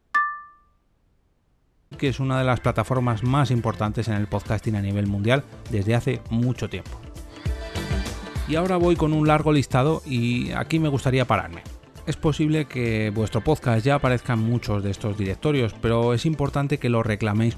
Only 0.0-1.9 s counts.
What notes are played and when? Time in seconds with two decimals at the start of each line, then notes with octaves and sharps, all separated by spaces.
0.15 D6 A6